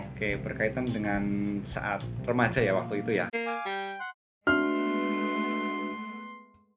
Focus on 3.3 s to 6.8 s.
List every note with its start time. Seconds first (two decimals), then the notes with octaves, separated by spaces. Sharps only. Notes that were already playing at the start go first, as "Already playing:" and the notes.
3.33 A#3
3.46 F5 G#5 D6
3.65 G3 G5
4.00 F#5 C6 F#6
4.47 G#3 A3 B3 D4 F#4 E5 C6 F6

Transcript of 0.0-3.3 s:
Oke, berkaitan dengan saat remaja ya waktu itu ya.